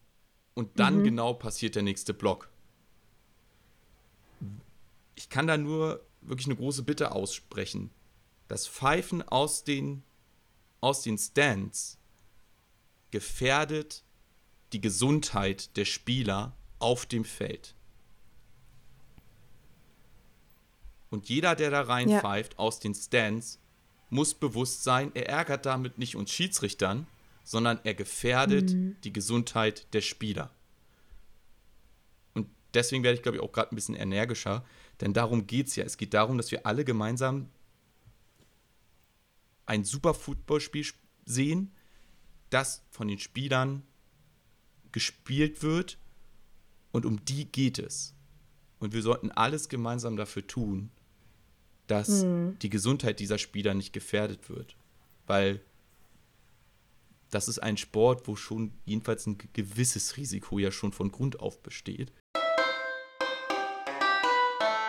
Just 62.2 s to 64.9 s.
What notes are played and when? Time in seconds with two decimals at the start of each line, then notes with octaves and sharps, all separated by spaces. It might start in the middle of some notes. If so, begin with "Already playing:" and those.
62.35 E5
62.58 C5
63.21 C5
63.50 G4
63.87 C#3
64.01 G4
64.23 B4
64.60 A3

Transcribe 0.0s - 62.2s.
und dann mhm. genau passiert der nächste Block. Ich kann da nur wirklich eine große Bitte aussprechen. Das Pfeifen aus den, aus den Stands gefährdet die Gesundheit der Spieler auf dem Feld. Und jeder, der da reinpfeift ja. aus den Stands, muss bewusst sein, er ärgert damit nicht uns Schiedsrichtern, sondern er gefährdet mhm. die Gesundheit der Spieler. Und deswegen werde ich, glaube ich, auch gerade ein bisschen energischer, denn darum geht es ja. Es geht darum, dass wir alle gemeinsam ein super Footballspiel sehen, das von den Spielern gespielt wird und um die geht es. Und wir sollten alles gemeinsam dafür tun, dass mhm. die Gesundheit dieser Spieler nicht gefährdet wird. Weil das ist ein Sport, wo schon jedenfalls ein gewisses Risiko ja schon von Grund auf besteht.